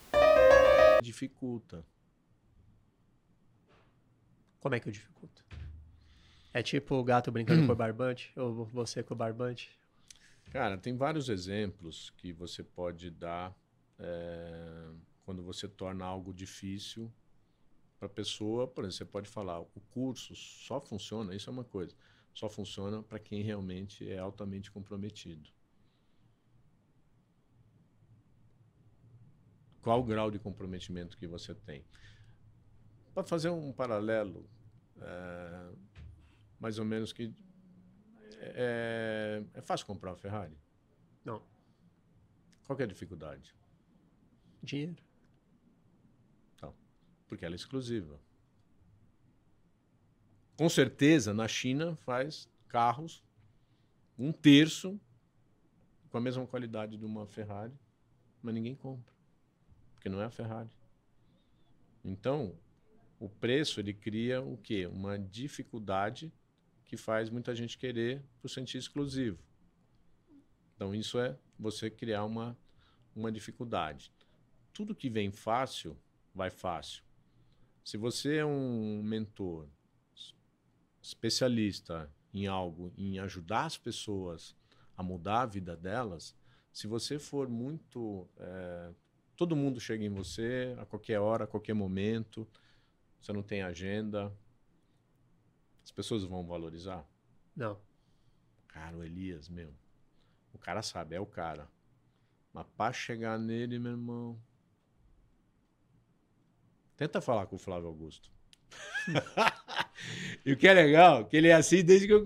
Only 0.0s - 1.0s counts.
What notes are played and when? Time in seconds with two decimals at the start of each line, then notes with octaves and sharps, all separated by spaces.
0.14 D5
0.22 D#5
0.36 C5
0.51 C#5
0.65 D5
0.78 D#5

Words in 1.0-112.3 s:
dificulta. Como é que eu dificulto? É tipo o gato brincando com o barbante? Ou você com o barbante? Cara, tem vários exemplos que você pode dar é, quando você torna algo difícil para a pessoa. Por exemplo, você pode falar: o curso só funciona, isso é uma coisa, só funciona para quem realmente é altamente comprometido. Qual o grau de comprometimento que você tem? Para fazer um paralelo, é, mais ou menos que é, é, fácil comprar uma Ferrari? Não. Qual é a dificuldade? Dinheiro. Então, porque ela é exclusiva. Com certeza, na China faz carros um terço com a mesma qualidade de uma Ferrari, mas ninguém compra porque não é a Ferrari. Então, o preço ele cria o quê? Uma dificuldade que faz muita gente querer por sentir exclusivo. Então, isso é você criar uma, uma dificuldade. Tudo que vem fácil, vai fácil. Se você é um mentor especialista em algo, em ajudar as pessoas a mudar a vida delas, se você for muito é, Todo mundo chega em você a qualquer hora, a qualquer momento. Você não tem agenda. As pessoas vão valorizar? Não. Cara, o Elias, meu. O cara sabe, é o cara. Mas para chegar nele, meu irmão. Tenta falar com o Flávio Augusto. e o que é legal, que ele é assim desde que eu